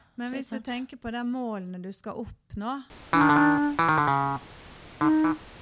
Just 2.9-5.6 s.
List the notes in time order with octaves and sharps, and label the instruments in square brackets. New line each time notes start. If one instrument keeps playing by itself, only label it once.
[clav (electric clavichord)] E3 [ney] D4
[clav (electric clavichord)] D#3
D3
D#3
E3
D#3
D3
C#3
[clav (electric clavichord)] D3 [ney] D#4
[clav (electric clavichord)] E3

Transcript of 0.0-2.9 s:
Men hvis du tenker på de målene du skal oppnå,